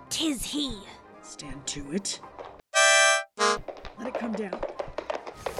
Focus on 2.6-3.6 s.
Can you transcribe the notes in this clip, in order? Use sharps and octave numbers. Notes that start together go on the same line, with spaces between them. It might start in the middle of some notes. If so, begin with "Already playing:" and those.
D5 E5 G5
G#3 A#3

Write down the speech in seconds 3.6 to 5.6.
Let it come down.